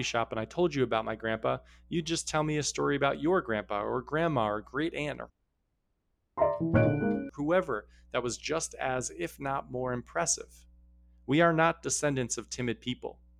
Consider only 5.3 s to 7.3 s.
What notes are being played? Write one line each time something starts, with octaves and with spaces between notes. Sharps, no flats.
D5 E5 A#5 C6
E3
G#1 A#2 C#5 D#5 F#6 D7
D3
G#3 A#3 D#4
C#4